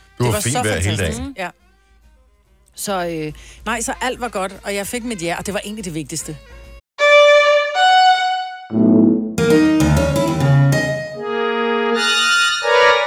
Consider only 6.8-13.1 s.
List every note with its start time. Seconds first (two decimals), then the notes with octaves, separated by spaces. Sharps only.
6.99 D5
7.75 F#5
8.72 B1 A2
9.38 A#3
9.50 D#4
9.80 D2
9.97 C#4
10.16 E4
10.28 D#2
10.40 C#3
10.72 D#5
11.15 A#3 G#4
11.94 D#6 F6 F#6 A6 A#6
12.63 A#4 B4 C#5 D5 G#5 A#5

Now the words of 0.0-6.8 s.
Det var fint vejr hele dagen. Ja. Så øh, nej, så alt var godt, og jeg fik mit ja, og det var egentlig det vigtigste.